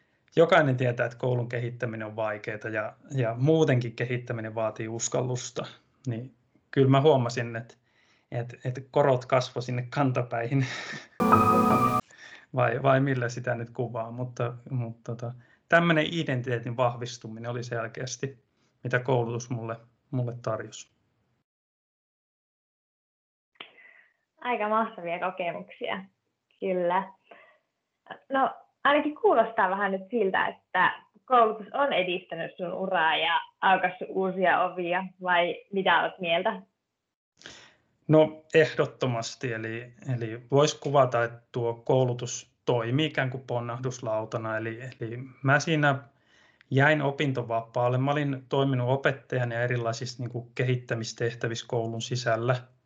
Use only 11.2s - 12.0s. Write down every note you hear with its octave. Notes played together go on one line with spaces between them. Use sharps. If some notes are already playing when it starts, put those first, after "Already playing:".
Already playing: A2 F#3 B3 D6
A2 D#6
F#3 B3
B2 D6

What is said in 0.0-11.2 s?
jokainen tietää, että koulun kehittäminen on vaikeaa ja, ja muutenkin kehittäminen vaatii uskallusta, niin kyllä mä huomasin, että, että, että korot kasvoi sinne kantapäihin,